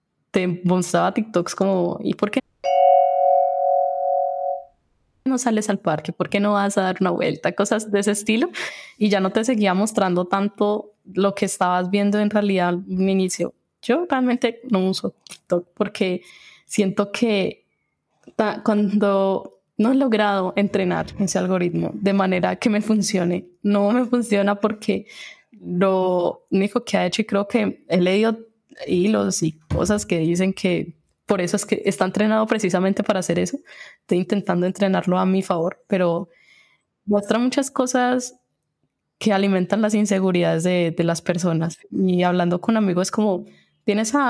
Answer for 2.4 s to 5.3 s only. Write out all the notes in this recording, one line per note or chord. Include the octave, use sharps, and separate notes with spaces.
C#5 F5 F#5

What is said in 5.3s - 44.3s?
no sales al parque? ¿Por qué no vas a dar una vuelta? Cosas de ese estilo. Y ya no te seguía mostrando tanto lo que estabas viendo en realidad al inicio. Yo realmente no uso TikTok porque siento que cuando no he logrado entrenar ese algoritmo de manera que me funcione. No me funciona porque lo único que ha hecho, y creo que he leído hilos y cosas que dicen que por eso es que está entrenado precisamente para hacer eso. Estoy intentando entrenarlo a mi favor, pero muestra muchas cosas que alimentan las inseguridades de, de las personas. Y hablando con amigos, como tienes a